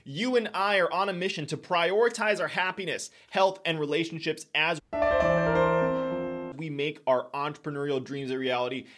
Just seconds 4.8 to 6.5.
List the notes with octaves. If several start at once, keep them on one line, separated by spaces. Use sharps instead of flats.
D4 E5
D5
C5
E3 D5
C5
A#4
D4 C5
C4
F3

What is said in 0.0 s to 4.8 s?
you and I are on a mission to prioritize our happiness, health, and relationships as